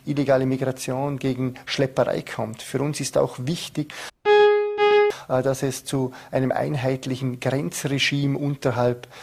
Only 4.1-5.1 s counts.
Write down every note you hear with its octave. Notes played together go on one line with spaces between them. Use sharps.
G#4
G#4